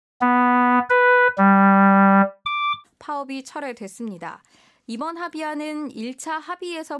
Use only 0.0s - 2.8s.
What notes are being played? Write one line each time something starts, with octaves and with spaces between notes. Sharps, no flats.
B3
B4
G3
D6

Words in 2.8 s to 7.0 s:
파업이 철회됐습니다. 이번 합의안은 1차 합의에서